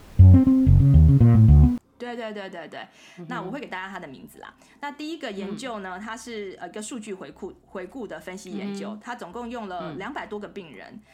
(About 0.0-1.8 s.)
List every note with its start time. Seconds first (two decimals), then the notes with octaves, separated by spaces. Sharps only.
0.19 F#2
0.34 C4
0.47 C4
0.66 F#1
0.80 C#3
0.94 D#2
1.09 C#3
1.21 A#2
1.35 A2
1.48 D2
1.63 B3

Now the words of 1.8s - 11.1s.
对对对对对，那我会给大家他的名字啦。那第一个研究呢，它是呃一个数据回顾回顾的分析研究，它总共用了两百多个病人，